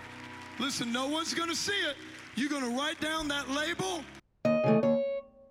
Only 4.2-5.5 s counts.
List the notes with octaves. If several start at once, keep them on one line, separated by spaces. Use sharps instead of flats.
D#2 D#5
C#3 E3 A3
D#2 C#5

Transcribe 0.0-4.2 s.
Listen, no one's going to see it. You're going to write down that label,